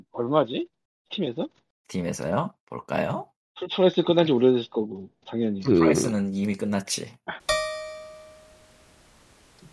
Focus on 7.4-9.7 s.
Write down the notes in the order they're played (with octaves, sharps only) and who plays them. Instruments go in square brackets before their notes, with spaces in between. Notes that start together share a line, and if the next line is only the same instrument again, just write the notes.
[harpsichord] D#5 D6 D#6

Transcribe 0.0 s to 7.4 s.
얼마지? 스팀에서? 스팀에서요. 볼까요? full price 끝난 지 오래됐을 거고, 당연히. 그 price는 이미 끝났지.